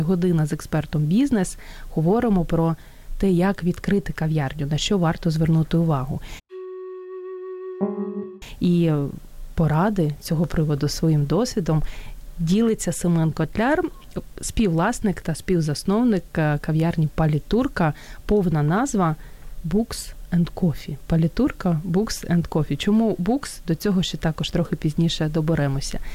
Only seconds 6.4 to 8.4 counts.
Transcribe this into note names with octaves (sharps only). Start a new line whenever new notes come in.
F#4
G3 G#3 G#4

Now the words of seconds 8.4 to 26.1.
І поради цього приводу своїм досвідом. Ділиться Семен Котляр, співвласник та співзасновник кав'ярні Палітурка, повна назва Books and Coffee. Палітурка Books and Coffee. Чому Books? До цього ще також трохи пізніше доберемося.